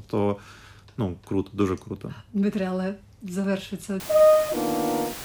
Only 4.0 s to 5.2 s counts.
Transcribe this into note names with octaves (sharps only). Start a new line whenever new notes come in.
D#5
D#3 A#3 B3 D4 D#4 F4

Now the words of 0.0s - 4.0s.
То ну, круто, дуже круто. Дмитре, але завершується